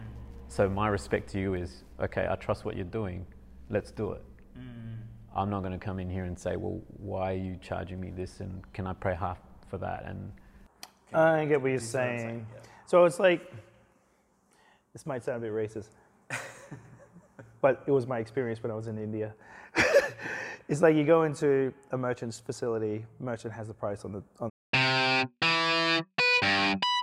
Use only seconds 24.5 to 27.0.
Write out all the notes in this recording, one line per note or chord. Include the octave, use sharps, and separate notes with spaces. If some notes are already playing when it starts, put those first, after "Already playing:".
C3
E3
B4
G2
B5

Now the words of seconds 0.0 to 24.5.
So my respect to you is, okay, I trust what you're doing. Let's do it. I'm not going to come in here and say, well, why are you charging me this and can I pray half for that? And I get what you're saying. So it's like, this might sound a bit racist, but it was my experience when I was in India. it's like you go into a merchant's facility, merchant has the price on the on